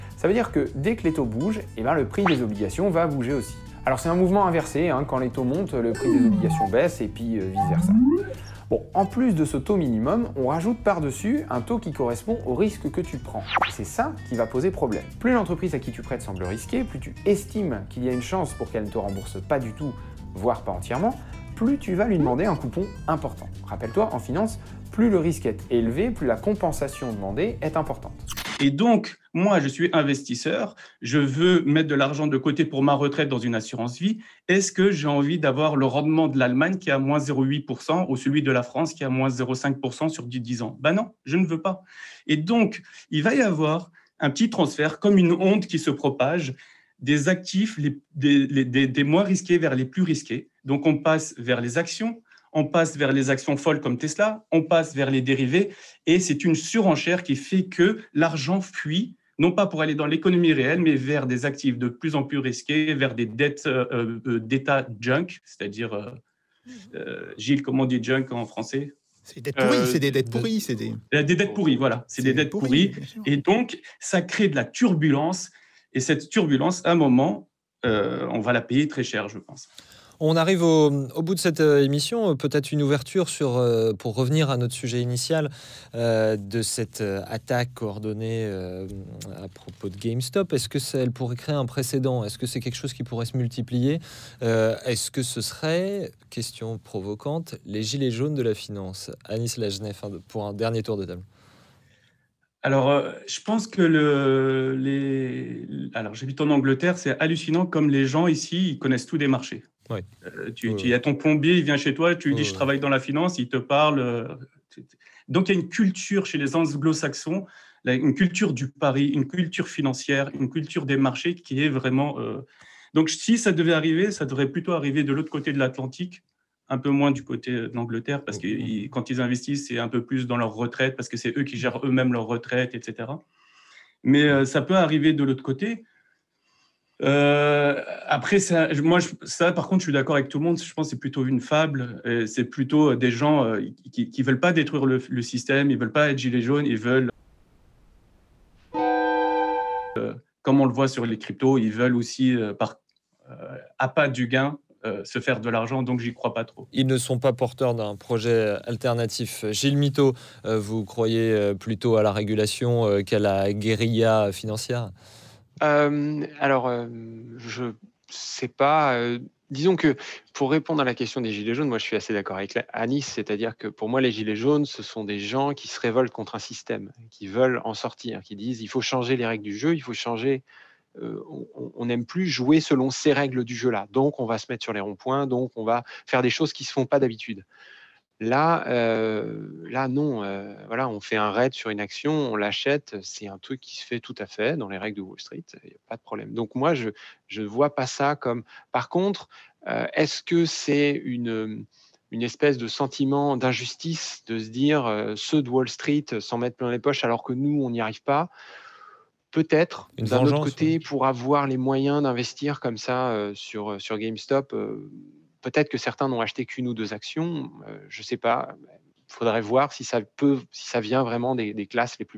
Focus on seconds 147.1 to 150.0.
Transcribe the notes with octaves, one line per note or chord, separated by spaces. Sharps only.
D#4 B4 C5 F#5 G5 A5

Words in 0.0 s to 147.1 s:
Ça veut dire que dès que les taux bougent, eh ben, le prix des obligations va bouger aussi. Alors c'est un mouvement inversé, hein. quand les taux montent, le prix des obligations baisse et puis euh, vice-versa. Bon, en plus de ce taux minimum, on rajoute par-dessus un taux qui correspond au risque que tu prends. C'est ça qui va poser problème. Plus l'entreprise à qui tu prêtes semble risquée, plus tu estimes qu'il y a une chance pour qu'elle ne te rembourse pas du tout, voire pas entièrement, plus tu vas lui demander un coupon important. Rappelle-toi, en finance, plus le risque est élevé, plus la compensation demandée est importante. Et donc, moi, je suis investisseur, je veux mettre de l'argent de côté pour ma retraite dans une assurance vie. Est-ce que j'ai envie d'avoir le rendement de l'Allemagne qui est à moins 0,8% ou celui de la France qui est à moins 0,5% sur 10 ans? Ben non, je ne veux pas. Et donc, il va y avoir un petit transfert, comme une onde qui se propage, des actifs des moins risqués vers les plus risqués. Donc, on passe vers les actions, on passe vers les actions folles comme Tesla, on passe vers les dérivés, et c'est une surenchère qui fait que l'argent fuit, non pas pour aller dans l'économie réelle, mais vers des actifs de plus en plus risqués, vers des dettes euh, euh, d'État junk, c'est-à-dire, euh, Gilles, comment on dit junk en français? C'est des dettes pourries, c'est des dettes pourries, c'est des... des dettes pourries, voilà, c'est des, dettes pourries, et donc ça crée de la turbulence, et cette turbulence, à un moment, on va la payer très cher, je pense. On arrive au, bout de cette euh, émission. Peut-être une ouverture sur, euh, pour revenir à notre sujet initial euh, de cette attaque coordonnée à propos de GameStop. Est-ce que pourrait créer un précédent? Est-ce que c'est quelque chose qui pourrait se multiplier? Est-ce que ce serait, question provocante, les gilets jaunes de la finance? Anis Lajnef, pour un dernier tour de table. Alors, je pense que le, les. Alors, j'habite en Angleterre, c'est hallucinant comme les gens ici, ils connaissent tous des marchés. Euh, tu, il y a ton plombier, il vient chez toi, tu lui dis je travaille dans la finance, il te parle. Euh, donc il y a une culture chez les anglo-saxons, une culture du pari, une culture financière, une culture des marchés qui est vraiment. Euh, donc si ça devait arriver, ça devrait plutôt arriver de l'autre côté de l'Atlantique, un peu moins du côté de l'Angleterre, parce que quand ils investissent, c'est un peu plus dans leur retraite, parce que c'est eux qui gèrent eux-mêmes leur retraite, etc. Mais ça peut arriver de l'autre côté. Euh, après, ça, moi, ça, par contre, je suis d'accord avec tout le monde. Je pense que c'est plutôt une fable. C'est plutôt des gens euh, qui, qui veulent pas détruire le, système, ils veulent pas être gilets jaunes, ils veulent,